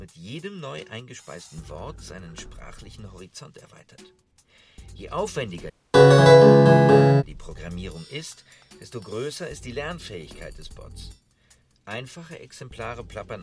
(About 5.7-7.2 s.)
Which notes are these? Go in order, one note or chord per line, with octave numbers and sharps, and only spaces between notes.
C#3 F#4 B4
C#5 F#5
E3
B4 E5
C#2
E3
C#3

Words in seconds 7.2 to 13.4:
die Programmierung ist, desto größer ist die Lernfähigkeit des Bots. Einfache Exemplare plappern